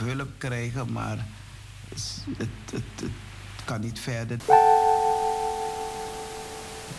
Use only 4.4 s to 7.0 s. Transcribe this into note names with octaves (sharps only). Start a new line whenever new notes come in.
A4 F#5 G5 A5